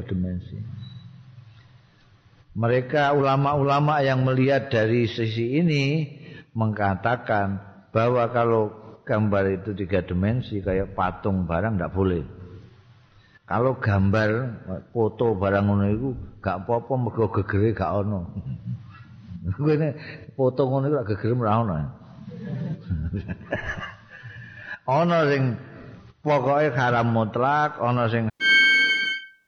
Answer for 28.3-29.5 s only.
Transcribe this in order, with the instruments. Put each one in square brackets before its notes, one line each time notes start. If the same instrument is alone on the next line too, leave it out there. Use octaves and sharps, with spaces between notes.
[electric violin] G6 C#7